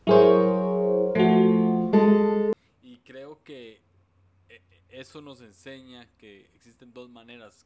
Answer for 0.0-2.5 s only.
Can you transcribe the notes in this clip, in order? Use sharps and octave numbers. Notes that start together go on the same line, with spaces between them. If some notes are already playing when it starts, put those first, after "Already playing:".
F#3 E4 G#4 A#4 C5 C#5
F3 A3 F#4
G#3 A4